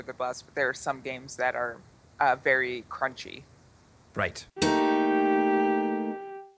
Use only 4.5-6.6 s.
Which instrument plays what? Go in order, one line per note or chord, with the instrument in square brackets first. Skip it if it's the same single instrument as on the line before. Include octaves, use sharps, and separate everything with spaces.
[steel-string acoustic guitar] A3 A#3 D#4 [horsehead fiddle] G4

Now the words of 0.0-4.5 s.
the bus, but there are some games that are uh, very crunchy Right.